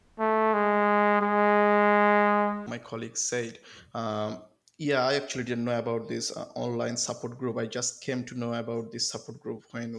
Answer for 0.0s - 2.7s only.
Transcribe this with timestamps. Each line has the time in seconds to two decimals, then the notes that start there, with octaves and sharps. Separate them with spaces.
0.19 A3
0.53 G#3
1.21 G#3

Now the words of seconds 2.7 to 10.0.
my colleague said, um, yeah, I actually didn't know about this uh, online support group. I just came to know about this support group when